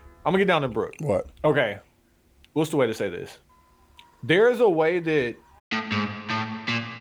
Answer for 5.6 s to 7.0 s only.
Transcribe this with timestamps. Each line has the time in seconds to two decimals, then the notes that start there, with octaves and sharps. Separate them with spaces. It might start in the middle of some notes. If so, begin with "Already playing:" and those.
5.73 A2
5.92 G#2
6.30 A2
6.68 A#2